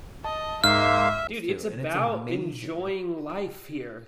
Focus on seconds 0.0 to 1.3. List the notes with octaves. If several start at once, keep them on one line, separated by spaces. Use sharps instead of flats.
D#5 A5
G#2 G#3 A#3 E5 F5 F6